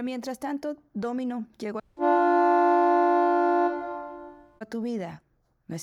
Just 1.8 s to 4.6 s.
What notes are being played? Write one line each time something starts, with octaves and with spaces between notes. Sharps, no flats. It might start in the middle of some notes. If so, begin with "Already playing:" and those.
D4 F4